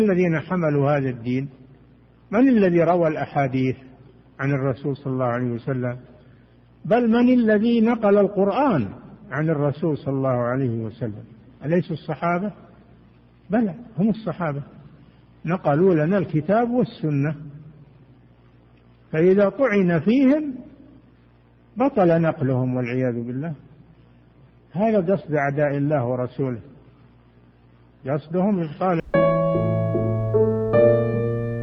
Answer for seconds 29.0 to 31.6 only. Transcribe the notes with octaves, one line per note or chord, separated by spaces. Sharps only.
E3 C#5
A2
A2
A3
A#2 D5
A#2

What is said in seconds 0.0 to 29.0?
الذين حملوا هذا الدين. من الذي روى الأحاديث عن الرسول صلى الله عليه وسلم؟ بل من الذي نقل القرآن عن الرسول صلى الله عليه وسلم؟ أليسوا الصحابة؟ بلى هم الصحابة. نقلوا لنا الكتاب والسنة. فإذا طعن فيهم بطل نقلهم والعياذ بالله. هذا قصد أعداء الله ورسوله. قصدهم إبطال